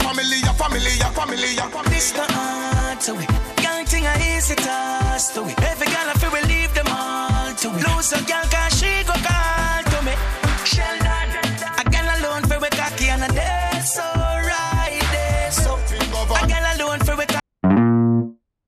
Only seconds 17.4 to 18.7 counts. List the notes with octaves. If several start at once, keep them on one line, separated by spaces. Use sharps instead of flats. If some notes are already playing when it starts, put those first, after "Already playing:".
F#2
G2
A#2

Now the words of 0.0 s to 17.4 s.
Familiar, familiar, familiar, familiar. This the hard to it. Girl thing I easy task to it. Every girl I feel we leave them all to it. Lose a girl cause